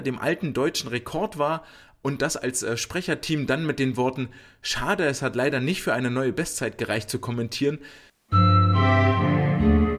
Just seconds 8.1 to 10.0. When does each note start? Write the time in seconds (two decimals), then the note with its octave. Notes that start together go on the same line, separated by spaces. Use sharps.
8.32 G2 F3 E6
8.74 C3 G4 E5 C6
9.19 A#2 D3 F3
9.60 D#2 D3 A3 G#4